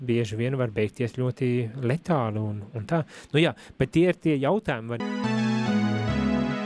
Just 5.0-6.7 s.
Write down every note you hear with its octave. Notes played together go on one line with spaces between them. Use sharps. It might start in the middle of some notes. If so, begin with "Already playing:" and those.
Already playing: G#3 B3 B5
B2 A3 A5
G#5
G#5
A2 G#3 B3 F#5
D2 C#3 G#3 B3 E5
G#3 B3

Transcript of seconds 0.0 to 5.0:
bieži vien var beigties ļoti letāli un, un tā. Nu jā, bet tie ir tie jautājumi,